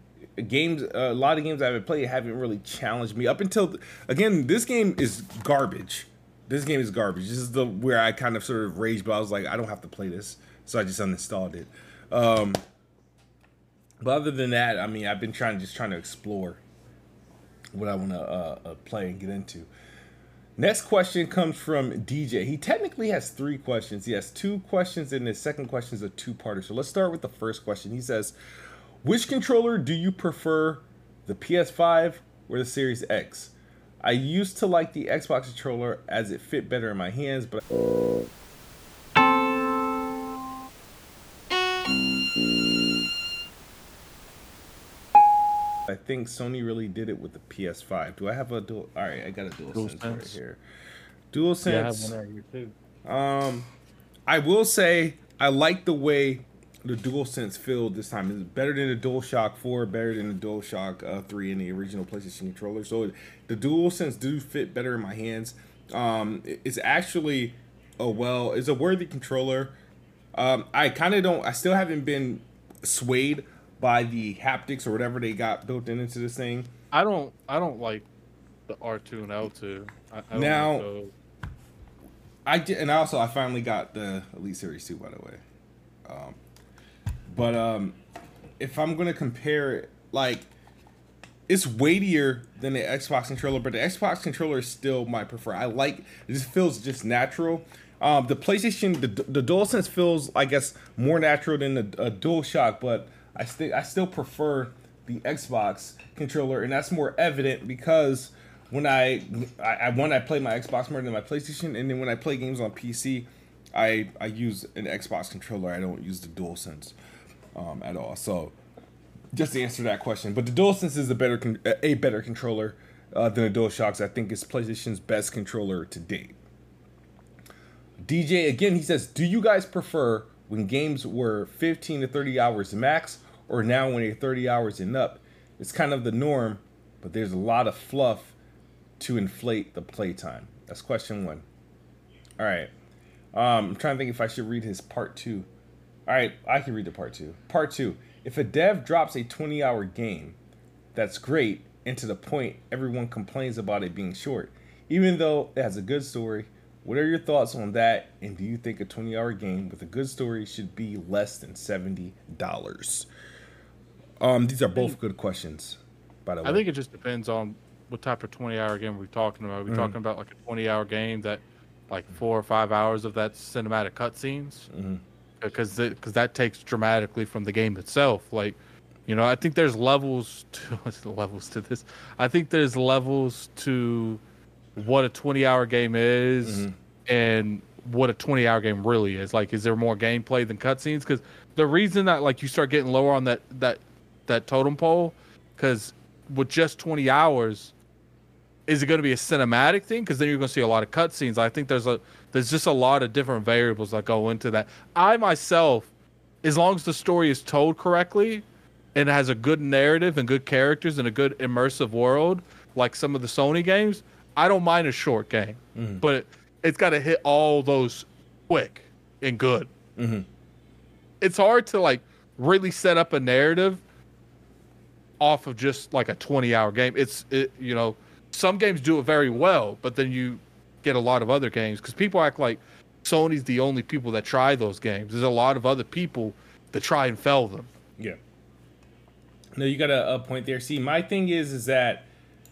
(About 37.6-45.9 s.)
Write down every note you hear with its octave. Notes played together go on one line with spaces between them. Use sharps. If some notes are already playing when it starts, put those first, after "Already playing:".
A#1 B4
C4 A4
F#4
C2 F6
A#1
G#5